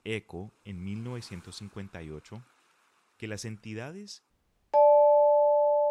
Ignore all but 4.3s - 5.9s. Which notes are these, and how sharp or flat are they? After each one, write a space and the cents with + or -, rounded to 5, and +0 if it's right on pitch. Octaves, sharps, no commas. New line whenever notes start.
D5 +0 A5 -25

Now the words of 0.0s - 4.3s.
ECHO en 1958 que las entidades